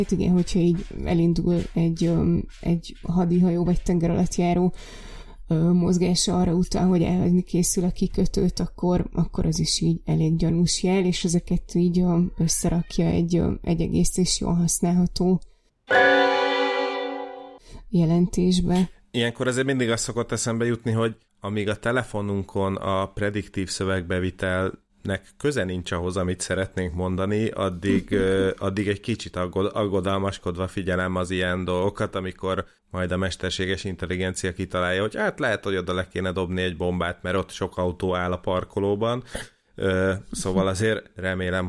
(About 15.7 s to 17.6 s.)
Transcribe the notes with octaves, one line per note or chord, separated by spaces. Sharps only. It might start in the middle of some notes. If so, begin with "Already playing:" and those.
C#4 G4 B4 C5 F#5 F#6 G#6 A6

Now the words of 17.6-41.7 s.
jelentésbe. Ilyenkor azért mindig azt szokott eszembe jutni, hogy amíg a telefonunkon a prediktív szövegbevitel nek köze nincs ahhoz, amit szeretnénk mondani, addig, addig egy kicsit aggodalmaskodva figyelem az ilyen dolgokat, amikor majd a mesterséges intelligencia kitalálja, hogy hát lehet, hogy oda le kéne dobni egy bombát, mert ott sok autó áll a parkolóban. Szóval azért remélem,